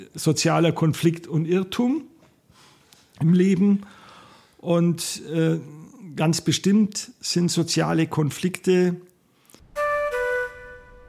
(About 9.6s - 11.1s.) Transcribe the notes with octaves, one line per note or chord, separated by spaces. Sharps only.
D5
B4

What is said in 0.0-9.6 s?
sozialer Konflikt und Irrtum im Leben. Und äh, ganz bestimmt sind soziale Konflikte